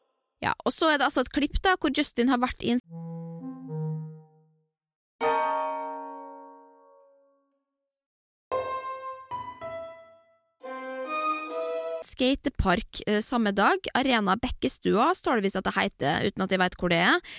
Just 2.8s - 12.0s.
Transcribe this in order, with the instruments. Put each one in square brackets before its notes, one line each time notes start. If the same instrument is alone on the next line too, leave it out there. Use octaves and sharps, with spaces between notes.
[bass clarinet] E3
C4
D#3
[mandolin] C#4 G5 A5 [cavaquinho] A#4 D#5
[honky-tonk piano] C5
B5
E5
[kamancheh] C4 C5
D#4 D#6
B4 E5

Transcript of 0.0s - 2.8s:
Ja, og så er det altså et klipp da, hvor Justin har vært i en